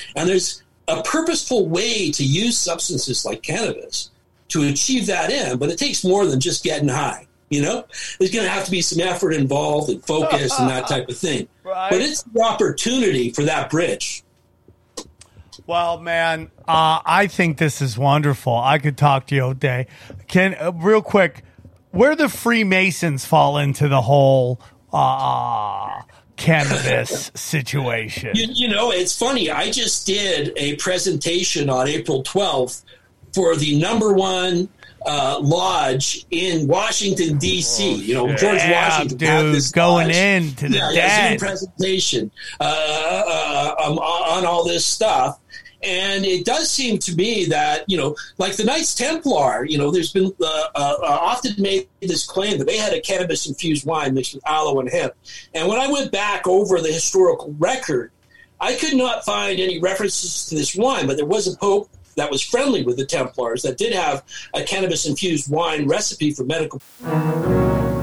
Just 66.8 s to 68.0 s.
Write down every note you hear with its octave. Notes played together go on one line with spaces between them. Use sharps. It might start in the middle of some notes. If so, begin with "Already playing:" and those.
D#3 E3 B3
C2 A#2 D#3 F#3 C#4